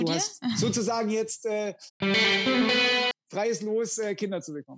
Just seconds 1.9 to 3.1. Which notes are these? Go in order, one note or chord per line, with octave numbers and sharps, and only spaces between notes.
G3
A3
G3
C4
B3
A3
B3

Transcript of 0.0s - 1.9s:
Du hast sozusagen jetzt äh,